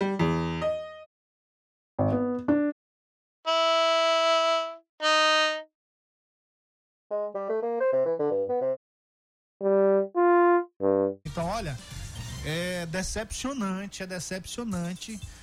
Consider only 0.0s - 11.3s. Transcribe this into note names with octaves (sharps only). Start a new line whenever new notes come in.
G3
E2
D#5
G#1
B3
D4
E4
D#4
G#3
G3
A3
A#3
C5
C3
E3
D3
G2
B3
C3
G3
F4
G2